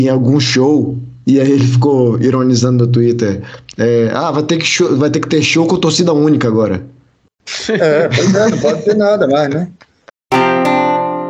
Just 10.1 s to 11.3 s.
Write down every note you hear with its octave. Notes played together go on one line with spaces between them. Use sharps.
C3 F3 C4 G4
D4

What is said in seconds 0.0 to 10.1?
em algum show e aí ele ficou ironizando no Twitter. É, ah, vai ter, que show, vai ter que ter show com torcida única agora. É, pois é, não pode ter nada mais, né?